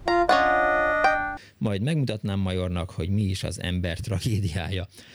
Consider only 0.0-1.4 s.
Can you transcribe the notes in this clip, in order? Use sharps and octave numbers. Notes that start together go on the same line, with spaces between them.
F4 F5 A#5
C#4 D4 F4 D#5 F#5
G5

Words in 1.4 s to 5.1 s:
majd megmutatnám Majornak, hogy mi is az ember tragédiája.